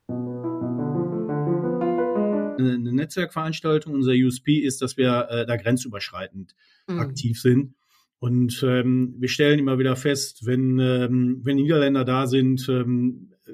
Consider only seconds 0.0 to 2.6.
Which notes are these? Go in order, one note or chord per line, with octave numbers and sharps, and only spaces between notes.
B2
B3
E4
B2
D3
F3
A3
D3
F3
B3
F4
B4
G#3
D4